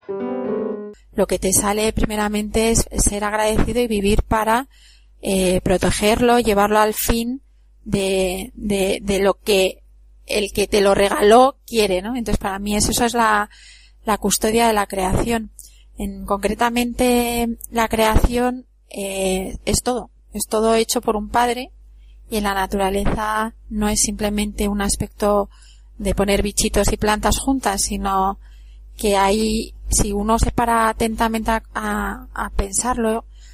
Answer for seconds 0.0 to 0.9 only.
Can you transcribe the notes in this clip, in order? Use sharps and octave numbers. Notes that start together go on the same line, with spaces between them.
G3
B3
C4
G#3
A3
G#3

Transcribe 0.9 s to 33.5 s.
lo que te sale primeramente es ser agradecido y vivir para eh, protegerlo, llevarlo al fin de, de, de, lo que el que te lo regaló quiere, ¿no? Entonces para mí eso, es la, la custodia de la creación. En, concretamente, la creación eh, es todo. Es todo hecho por un padre y en la naturaleza no es simplemente un aspecto de poner bichitos y plantas juntas, sino que hay, si uno se para atentamente a, a, pensarlo,